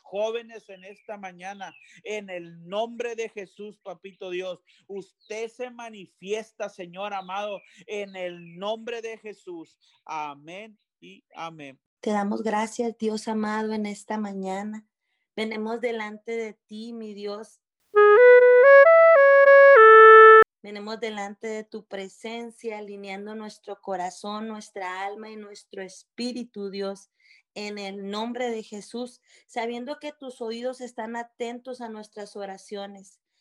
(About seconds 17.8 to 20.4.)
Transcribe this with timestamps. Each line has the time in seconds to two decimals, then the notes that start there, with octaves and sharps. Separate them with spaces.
17.96 G#4
18.18 B4
18.41 B4
18.64 C#5
18.85 E5
19.16 C#5
19.46 C#5
19.76 A4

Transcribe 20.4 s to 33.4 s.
Venemos delante de tu presencia, alineando nuestro corazón, nuestra alma y nuestro espíritu, Dios, en el nombre de Jesús, sabiendo que tus oídos están atentos a nuestras oraciones.